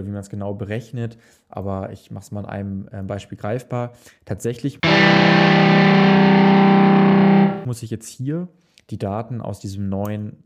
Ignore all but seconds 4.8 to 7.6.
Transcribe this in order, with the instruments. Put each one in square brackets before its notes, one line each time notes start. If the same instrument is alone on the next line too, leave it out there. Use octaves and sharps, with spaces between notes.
[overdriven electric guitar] E3 G3